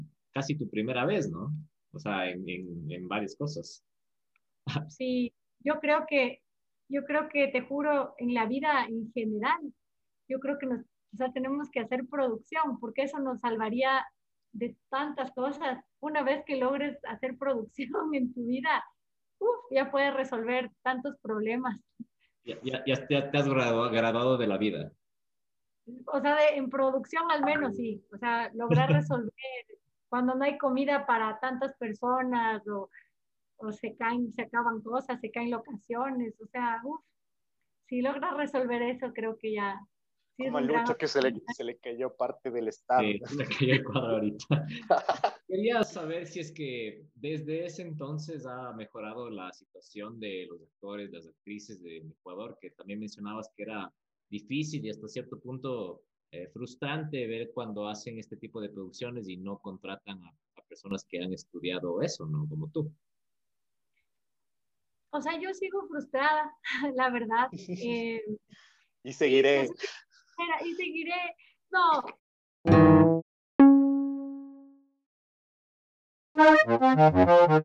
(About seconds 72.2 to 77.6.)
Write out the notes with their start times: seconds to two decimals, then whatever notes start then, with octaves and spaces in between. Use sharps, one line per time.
72.67 G2 D#3 E3
73.60 C#4
76.38 D#4
76.54 D#5
76.66 A#2
76.81 C4
76.96 D#3
77.12 F#2
77.26 F3
77.47 D#3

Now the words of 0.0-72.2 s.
casi tu primera vez, ¿no? O sea, en, en, varias cosas. Sí, yo creo que, yo creo que, te juro, en la vida en general, yo creo que nos, o sea, tenemos que hacer producción porque eso nos salvaría de tantas cosas. Una vez que logres hacer producción en tu vida, ya puedes resolver tantos problemas. Ya, ya, ya te has graduado, de la vida. O sea, en producción al menos sí. O sea, lograr resolver cuando no hay comida para tantas personas o, o se caen, se acaban cosas, se caen locaciones. O sea, si logras resolver eso, creo que ya Como Lucho que se le, se le cayó parte del estado. Sí, se le cayó el cuadro ahorita. Quería saber si es que desde ese entonces ha mejorado la situación de los actores, las actrices de Ecuador, que también mencionabas que era difícil y hasta cierto punto eh, frustrante ver cuando hacen este tipo de producciones y no contratan a, personas que han estudiado eso, ¿no? Como tú. O sea, yo sigo frustrada, la verdad. Eh, y seguiré. Y seguiré. No,